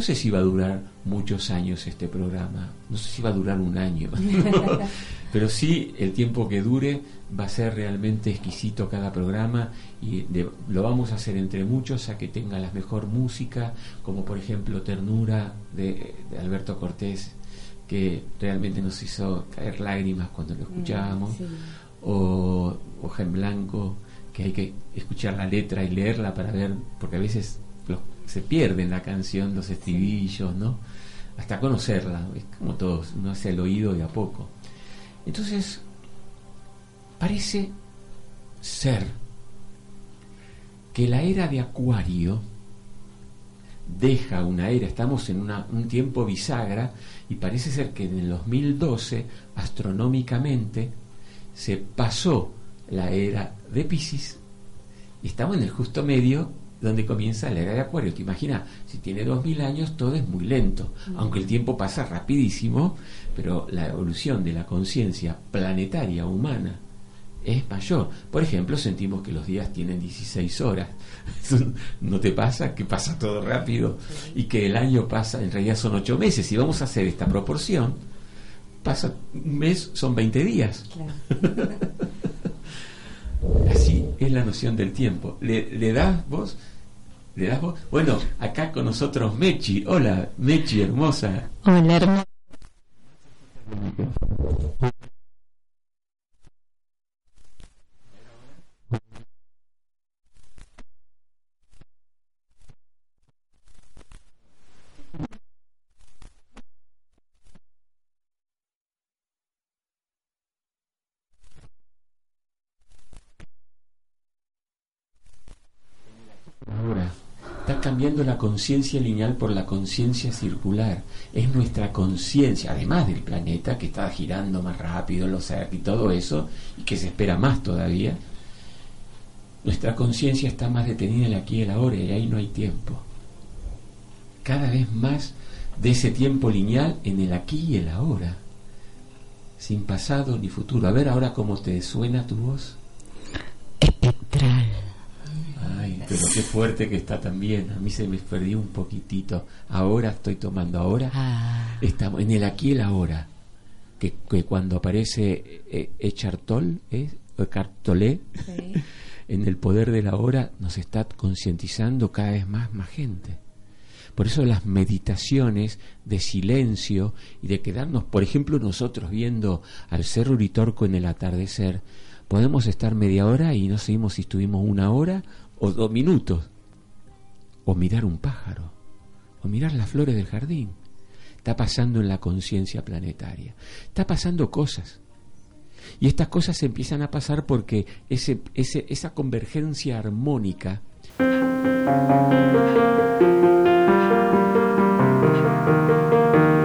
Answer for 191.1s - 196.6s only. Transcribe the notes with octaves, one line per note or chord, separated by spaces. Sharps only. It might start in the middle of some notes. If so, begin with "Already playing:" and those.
C4
C4
C4
C#3
C#3
C4
A#3
A#3
A#3
F3
F3
F4
G3
A#3
G3
A#3
G3
C3
D#3
A#3
D#3
A#3
A#3
D#3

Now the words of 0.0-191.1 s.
sé si va a durar muchos años este programa, no sé si va a durar un año, pero sí el tiempo que dure va a ser realmente exquisito cada programa y de- lo vamos a hacer entre muchos a que tenga la mejor música, como por ejemplo Ternura de, de Alberto Cortés, que realmente nos hizo caer lágrimas cuando lo escuchábamos, sí. o Hoja en Blanco, que hay que escuchar la letra y leerla para ver, porque a veces se pierde en la canción los estribillos, ¿no? Hasta conocerla, es como todos, uno hace el oído de a poco. Entonces, parece ser que la era de Acuario deja una era, estamos en una- un tiempo bisagra y parece ser que en el 2012 astronómicamente se pasó la era de Pisces y estamos en el justo medio donde comienza la era de Acuario. Te imaginas, si tiene 2000 años todo es muy lento, aunque el tiempo pasa rapidísimo, pero la evolución de la conciencia planetaria humana es mayor. Por ejemplo, sentimos que los días tienen 16 horas. ¿No te pasa? Que pasa todo rápido y que el año pasa, en realidad son 8 meses. Si vamos a hacer esta proporción, pasa un mes, son 20 días. Así es la noción del tiempo. ¿Le, das vos? ¿Le das vos? Bueno, acá con nosotros Mechi. Hola, Mechi, hermosa. Hola, hermano. Ahora, está la conciencia lineal por la conciencia circular. Es nuestra conciencia, además del planeta que está girando más rápido, los y todo eso, y que se espera más todavía. Nuestra conciencia está más detenida en el aquí y el ahora, y ahí no hay tiempo. Cada vez más de ese tiempo lineal en el aquí y el ahora, sin pasado ni futuro. A ver ahora cómo te suena tu voz. Espectral. Pero qué fuerte que está también. A mí se me perdió un poquitito. Ahora estoy tomando, ahora Ah. estamos en el aquí y el ahora. que, que cuando aparece eh, Eckhart Tolle, ¿eh? Sí. en el poder de la hora nos está concientizando cada vez más más gente. Por eso las meditaciones de silencio y de quedarnos, por ejemplo, nosotros viendo al Cerro Uritorco en el atardecer, podemos estar media hora y no sabemos si estuvimos una hora o dos minutos. O mirar un pájaro, o mirar las flores del jardín. Está pasando en la conciencia planetaria. Está pasando cosas. Y estas cosas empiezan a pasar porque ese, ese- esa convergencia armónica